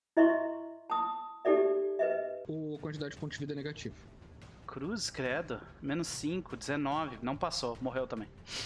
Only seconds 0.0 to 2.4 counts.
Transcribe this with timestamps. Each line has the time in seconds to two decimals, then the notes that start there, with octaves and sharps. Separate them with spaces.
0.17 E4 D#5 E5 C6 C#6
0.90 A5 D#6
1.45 D#4 G4 A4 D5 E5
1.99 B4 D#5 E5